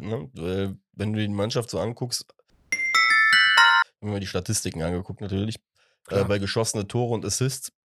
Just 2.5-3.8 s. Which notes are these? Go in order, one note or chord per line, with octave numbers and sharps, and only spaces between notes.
C7
E6 B6 C#7
A6
F#6 G6 B6 F#7
A#5 C6 F6 A#6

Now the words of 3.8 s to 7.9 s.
wenn wir die Statistiken angeguckt natürlich, äh, bei geschossene Tore und Assists